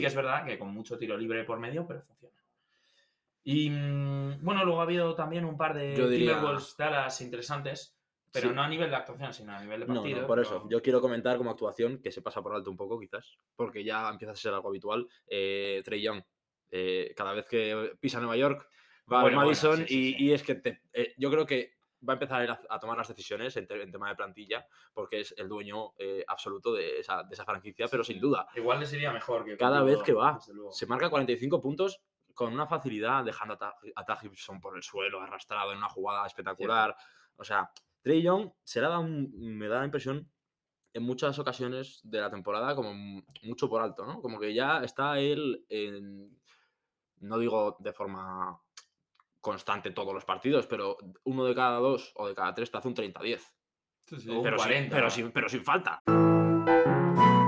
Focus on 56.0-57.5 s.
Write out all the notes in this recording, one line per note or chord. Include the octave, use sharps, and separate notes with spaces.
A2 E3 E4 E6
B4 G5 A5
C#3 F3
B2 F#3 A3 B5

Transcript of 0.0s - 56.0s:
que es verdad que con mucho tiro libre por medio, pero funciona. Y mm, bueno, luego ha habido también un par de diría- Timberwolves Dallas interesantes, pero Sí. no a nivel de actuación, sino a nivel de partido. no, por eso. Yo quiero comentar como actuación, que se pasa por alto un poco quizás, porque ya empieza a ser algo habitual, eh, Trey Young. Eh, cada vez que pisa Nueva York, va Bueno, a bueno, Madison sí, sí, y, es que te- eh, yo creo que va a empezar a, tomar las decisiones en, te- en tema de plantilla, porque es el dueño eh, absoluto de esa, de esa franquicia, pero sin duda, Igual les iría mejor que cada vez que va, se marca 45 puntos con una facilidad, dejando a, Ta- a Taj Gibson por el suelo, arrastrado en una jugada espectacular. O sea, Trey Young se le dado un- me da la impresión en muchas ocasiones de la temporada como mucho por alto, ¿no? Como que ya está él en, no digo de forma constante todos los partidos, pero uno de cada dos o de cada tres te hace un 30-10. Sí, sí. Pero, sin- 40. pero, sin, pero sin falta.